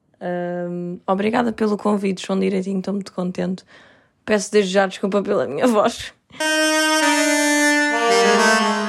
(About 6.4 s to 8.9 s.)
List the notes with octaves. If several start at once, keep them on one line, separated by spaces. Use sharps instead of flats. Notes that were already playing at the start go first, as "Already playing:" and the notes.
Already playing: D#4
D4
A#3
G3
G#3
A3
G#3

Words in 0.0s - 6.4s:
Um, obrigada pelo convite, João Direitinho, estou muito contente. Peço desde já desculpa pela minha voz.